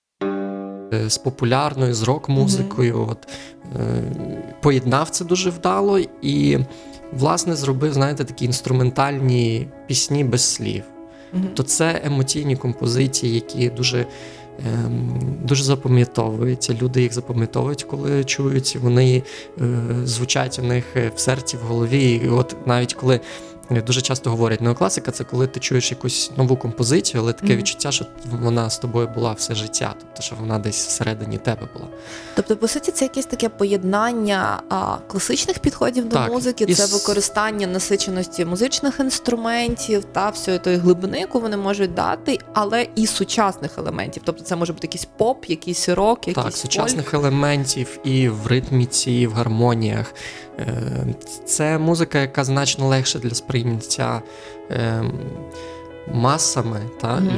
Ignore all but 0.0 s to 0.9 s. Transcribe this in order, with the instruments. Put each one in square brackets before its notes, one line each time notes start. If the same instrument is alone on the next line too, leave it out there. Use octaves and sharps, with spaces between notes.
[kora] G2